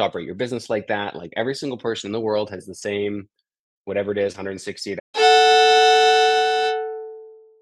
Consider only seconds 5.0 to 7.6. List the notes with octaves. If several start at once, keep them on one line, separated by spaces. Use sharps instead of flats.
A4 F#5